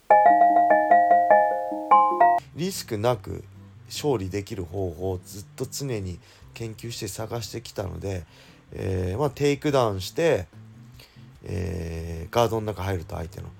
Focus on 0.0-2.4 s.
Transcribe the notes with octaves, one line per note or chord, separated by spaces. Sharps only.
C5 D#5 G#5
F5
D#4
F5
D#4
F5
D#4 D#5 G#5
C5 F5
C5 F5
C5 D#5 G#5
C5
D#4
C5 G#5 C6
F4
F5 A#5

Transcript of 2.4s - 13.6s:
リスクなく勝利できる方法をずっと常に研究して探してきたので、えー、まあ、テイクダウンして、えー、ガードの中入ると相手の。